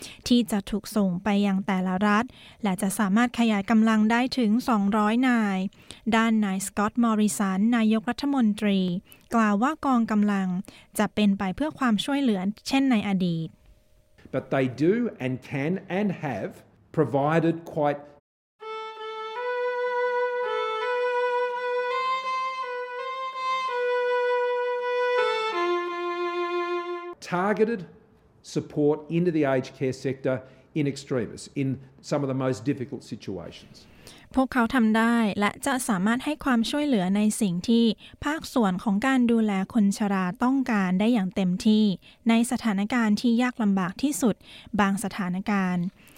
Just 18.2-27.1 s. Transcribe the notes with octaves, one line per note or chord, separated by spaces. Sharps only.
A4
A4
B4
A4
B4
B4
C5
C5
B4
C5
C5
B4
B4
A4
F4
F4